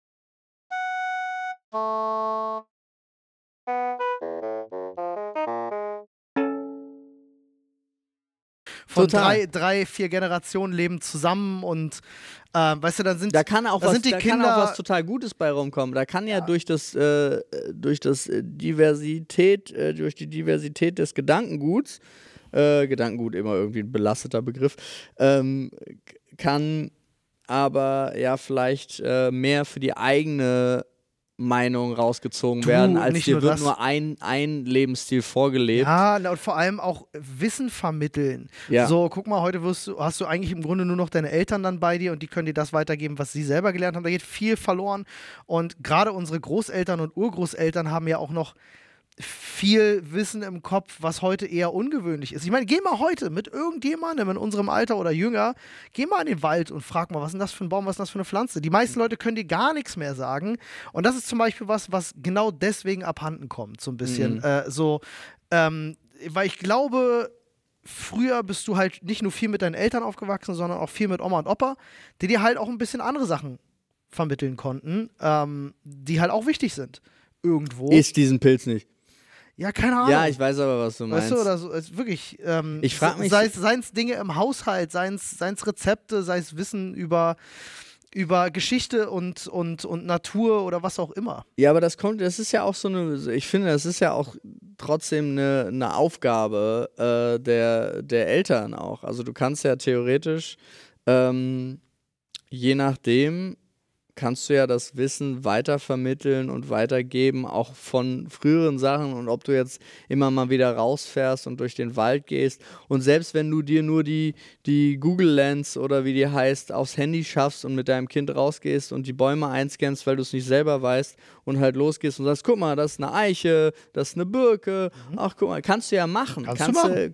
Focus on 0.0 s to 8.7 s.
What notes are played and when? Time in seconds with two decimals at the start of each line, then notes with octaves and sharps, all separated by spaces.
0.71 F#5
1.73 A3
3.67 B3
4.00 B4
4.21 E2
4.42 A2
4.72 F#2
4.97 F3
5.16 G#3
5.35 D#4
5.47 A#2
5.71 G#3
6.36 C#4 A4